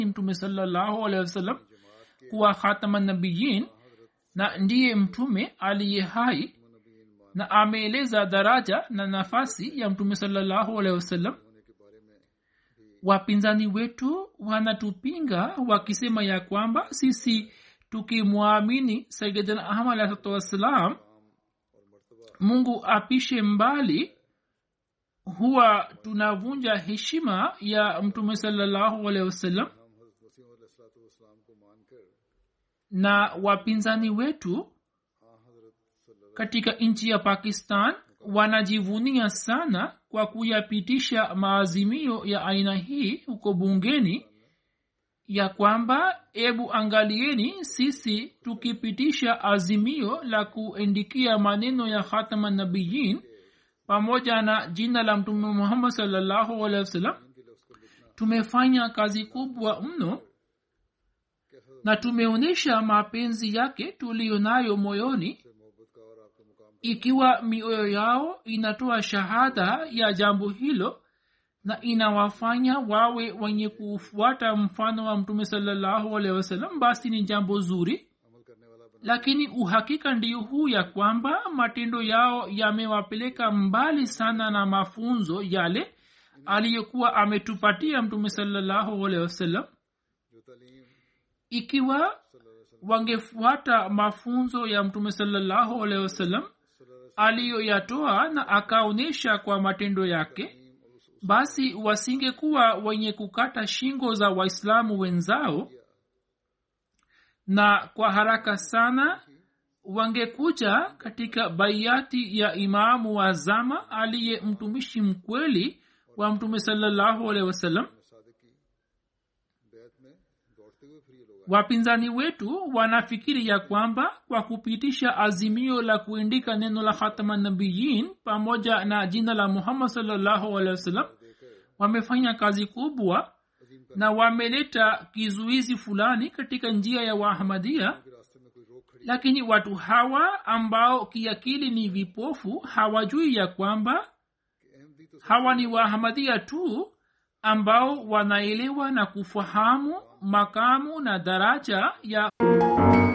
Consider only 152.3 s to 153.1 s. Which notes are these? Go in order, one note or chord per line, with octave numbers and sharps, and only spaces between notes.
F3 A#3
G#5
G1 F#2
C#7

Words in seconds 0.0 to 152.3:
mtume salallahu alehi wasallam kuwa khatama nabiyin na ndiye mtume aliye hai na ameeleza daraja na nafasi ya mtume salallahu alehi wasallam. Wapinzani wetu wanatupinga wakisema ya kwamba sisi tukimwamini sayidina ahmad alahsatu wassalam mungu apishe mbali huwa tunavunja heshima ya mtume salallahu alehi wasallam na wapinzani wetu katika nchi ya pakistan wanajivunia sana kwa kuyapitisha maazimio ya aina hii huko bungeni ya kwamba ebu angalieni sisi tukipitisha azimio la kuendikia maneno ya khatama nabiyin pamoja na jina la mtume muhammad wasallam. Tumefanya kazi kubwa mno na tumeonyesha mapenzi yake tuliyo nayo moyoni. Ikiwa mioyo yao inatoa shahada ya jambo hilo na inawafanya wawe wenye kufuata mfano wa mtume salallahu wasallam basi ni jambo zuri. Lakini uhakika ndio huu ya kwamba matendo yao yamewapeleka mbali sana na mafunzo yale aliyokuwa ametupatia mtume salallahu wasallam. Ikiwa wangefuata mafunzo ya mtume salallahu alehi wasallam aliyoyatoa na akaonyesha kwa matendo yake basi wasingekuwa wenye kukata shingo za waislamu wenzao na kwa haraka sana wangekuja katika baiati ya imamu wa zama aliye mtumishi mkweli wa mtume salallahu alehi wasallam. Wapinzani wetu wanafikiri ya kwamba kwa kupitisha azimio la kuindika neno la khatama nabiyin pamoja na jina la muhammad salllahu alehi wasallam wamefanya kazi kubwa na wameleta kizuizi fulani katika njia ya wahamadia lakini watu hawa ambao kiakili ni vipofu hawajui ya kwamba hawa ni wahamadia tu ambao wanaelewa na kufahamu makamu na daraja ya